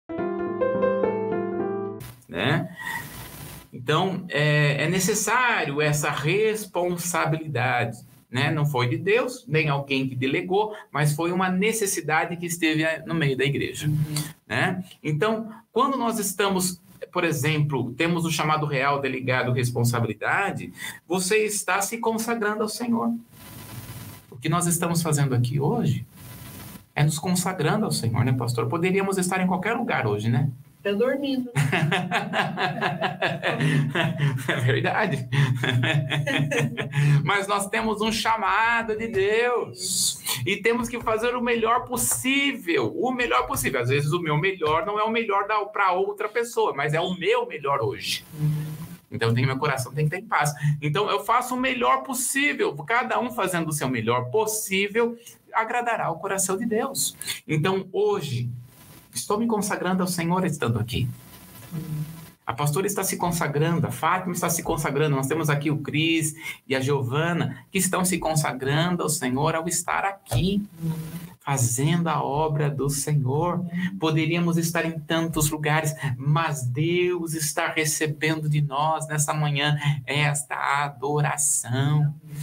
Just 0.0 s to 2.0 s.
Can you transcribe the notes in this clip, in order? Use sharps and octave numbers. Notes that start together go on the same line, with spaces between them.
E4
G3 F4
F4
A2
C5
G3
C5
A2 A4
G3 F4
F4
A2 G4